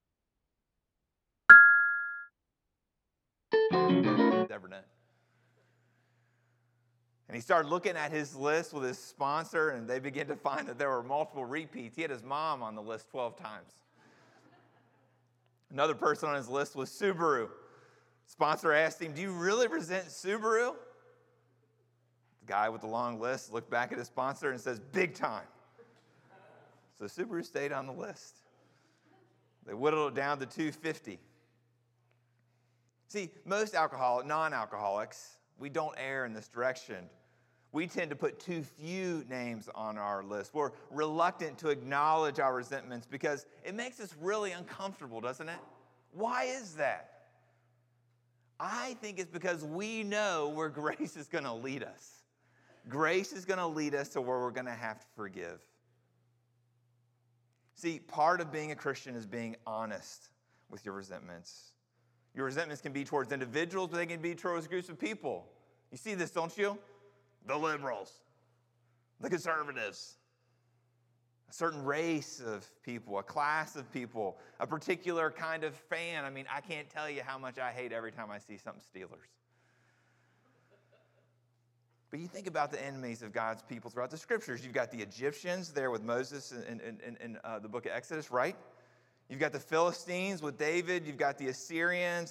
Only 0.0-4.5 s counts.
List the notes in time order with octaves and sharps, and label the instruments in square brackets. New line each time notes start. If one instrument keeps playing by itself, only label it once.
[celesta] F6 G#6
[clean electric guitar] A4
F2 D3 F#4 C5
C3 F3 F#3 C#4
A2 C3 D#4 G4 C5 D5
A3 C#4 D#4 F4 A#4 B4
B1 G#2 A3 F#4 C#5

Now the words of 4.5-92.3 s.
ever known. And he started looking at his list with his sponsor, and they began to find that there were multiple repeats. He had his mom on the list 12 times. Another person on his list was Subaru. Sponsor asked him, Do you really resent Subaru? The guy with the long list looked back at his sponsor and says, Big time. So Subaru stayed on the list. They whittled it down to 250. See, most alcoholic, non-alcoholics, we don't err in this direction. We tend to put too few names on our list. We're reluctant to acknowledge our resentments because it makes us really uncomfortable, doesn't it? Why is that? I think it's because we know where grace is going to lead us. Grace is going to lead us to where we're going to have to forgive. See, part of being a Christian is being honest with your resentments. Your resentments can be towards individuals, but they can be towards groups of people. You see this, don't you? The liberals, the conservatives, a certain race of people, a class of people, a particular kind of fan. I mean, I can't tell you how much I hate every time I see something Steelers. But you think about the enemies of God's people throughout the scriptures. You've got the Egyptians there with Moses in, in, in, in uh, the book of Exodus, right? You've got the Philistines with David. You've got the Assyrians